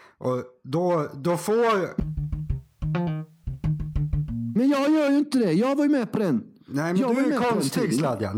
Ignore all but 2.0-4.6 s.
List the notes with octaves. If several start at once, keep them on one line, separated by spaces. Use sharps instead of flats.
D#3
D3
D#3
C3
D#3
F3
D#3
C3
D#3
D#3
D3
D3
A#2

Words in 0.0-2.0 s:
Och då, då får...